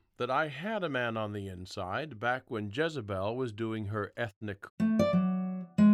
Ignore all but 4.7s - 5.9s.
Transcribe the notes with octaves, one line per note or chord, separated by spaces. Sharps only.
A3
D5
F#3
G#3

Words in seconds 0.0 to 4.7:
that I had a man on the inside back when Jezebel was doing her ethnic